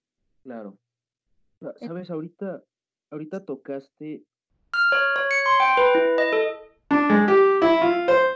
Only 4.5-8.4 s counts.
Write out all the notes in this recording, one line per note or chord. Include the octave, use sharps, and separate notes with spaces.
F6
C#5
C#5
C#7
C6
G5
B4
E4
D#5
A4
D4
G#3
G4
E4
F4
C5